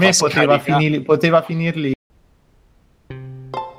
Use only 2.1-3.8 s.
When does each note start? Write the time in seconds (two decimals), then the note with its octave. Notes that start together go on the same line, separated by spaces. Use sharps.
3.10 C3
3.54 C5 A5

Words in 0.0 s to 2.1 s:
me poteva, finire, poteva finir lì.